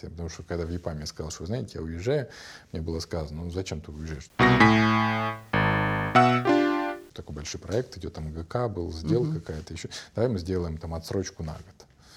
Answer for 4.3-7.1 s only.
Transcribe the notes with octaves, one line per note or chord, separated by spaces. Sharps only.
C2 B2 F#4 A#6
A2 G#5 B6
G#1
B2 E5 F#5 E6
D4 F4 G4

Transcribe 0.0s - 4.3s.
Потому что когда в ЕПАМе я сказал, что, вы знаете, я уезжаю, мне было сказано, ну зачем ты уезжаешь?